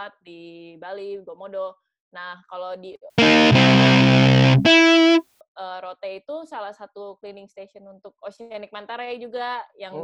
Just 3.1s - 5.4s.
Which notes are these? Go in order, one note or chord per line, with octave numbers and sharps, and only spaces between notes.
A#3 D#4
C2 C4
E4